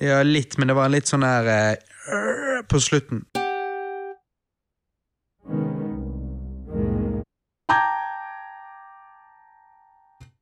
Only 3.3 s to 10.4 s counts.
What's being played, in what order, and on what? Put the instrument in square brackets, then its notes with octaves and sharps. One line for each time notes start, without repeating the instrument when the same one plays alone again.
[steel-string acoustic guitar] G4 F#5
[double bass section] C3 D#3 G#3 B3 C#4
C2
C2 F2 A2 D#3 G#3 A#3
[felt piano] G5 A5 A#5 D6 G6 G#6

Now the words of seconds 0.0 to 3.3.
Ja, litt, men det var litt sånn her uh, på slutten.